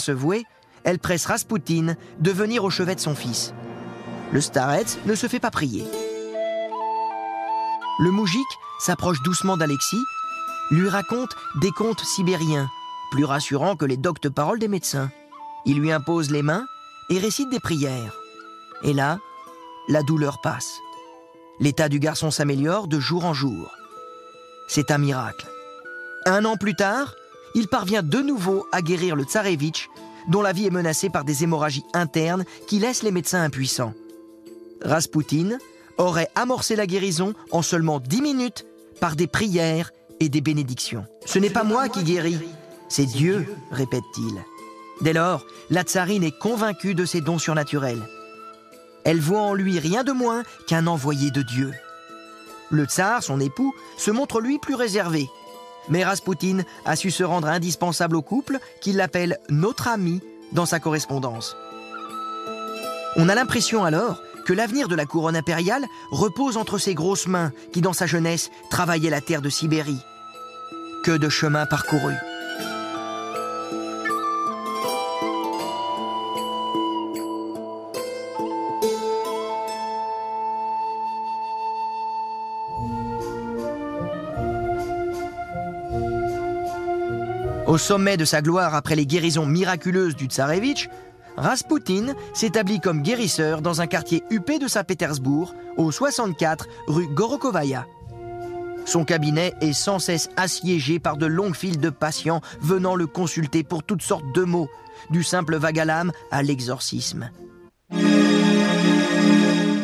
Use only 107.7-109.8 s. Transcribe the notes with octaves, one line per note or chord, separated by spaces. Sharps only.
F3 G#3 D4 D#6 G#6 A#6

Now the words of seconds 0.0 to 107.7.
se vouer, elle presse Raspoutine de venir au chevet de son fils. Le starets ne se fait pas prier. Le moujik s'approche doucement d'Alexis, lui raconte des contes sibériens, plus rassurants que les doctes paroles des médecins. Il lui impose les mains et récite des prières. Et là, la douleur passe. L'état du garçon s'améliore de jour en jour. C'est un miracle. Un an plus tard, il parvient de nouveau à guérir le tsarevitch, dont la vie est menacée par des hémorragies internes qui laissent les médecins impuissants. Raspoutine aurait amorcé la guérison en seulement dix minutes par des prières et des bénédictions. Ce n'est pas moi qui guéris, c'est Dieu, répète-t-il. Dès lors, la tsarine est convaincue de ses dons surnaturels. Elle voit en lui rien de moins qu'un envoyé de Dieu. Le tsar, son époux, se montre lui plus réservé. Mais Raspoutine a su se rendre indispensable au couple qu'il l'appelle notre ami dans sa correspondance. On a l'impression alors que l'avenir de la couronne impériale repose entre ses grosses mains qui, dans sa jeunesse, travaillaient la terre de Sibérie. Que de chemins parcourus. Au sommet de sa gloire après les guérisons miraculeuses du tsarevitch, Raspoutine s'établit comme guérisseur dans un quartier huppé de Saint-Pétersbourg, au 64 rue Gorokovaya. Son cabinet est sans cesse assiégé par de longues files de patients venant le consulter pour toutes sortes de maux, du simple vagalame à l'exorcisme.